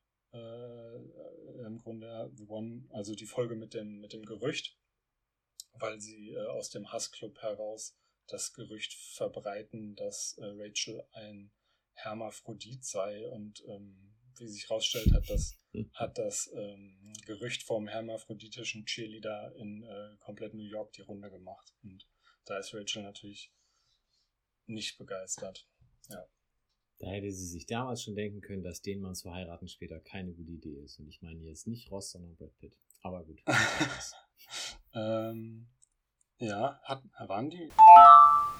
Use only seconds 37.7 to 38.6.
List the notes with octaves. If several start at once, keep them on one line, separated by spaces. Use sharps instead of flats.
A5
F5
E6
D6